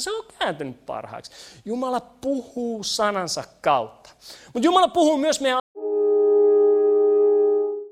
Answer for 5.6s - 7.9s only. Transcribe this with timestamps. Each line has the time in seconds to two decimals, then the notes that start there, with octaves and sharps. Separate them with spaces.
5.77 D#4 G4 G#4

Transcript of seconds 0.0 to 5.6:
se on kääntynyt parhaaksi. Jumala puhuu sanansa kautta. Mutta Jumala puhuu myös meidän